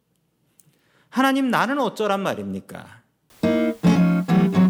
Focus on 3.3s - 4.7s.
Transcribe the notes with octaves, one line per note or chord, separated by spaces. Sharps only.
A#3 D#4 E4
F2 F3 G#3 A3 C4 C#4
F3 C#4 D#4
E3 F#3 G3 A3 B3 E4
E2 E3 F#3 C4 C#5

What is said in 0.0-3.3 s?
하나님 나는 어쩌란 말입니까?